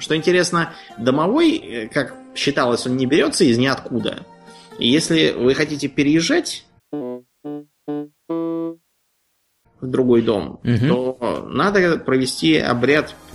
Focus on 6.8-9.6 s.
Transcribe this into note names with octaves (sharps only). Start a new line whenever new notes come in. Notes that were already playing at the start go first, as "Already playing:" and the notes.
D3
B2
D3
D3
E3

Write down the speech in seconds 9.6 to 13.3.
в другой дом, угу. то надо провести обряд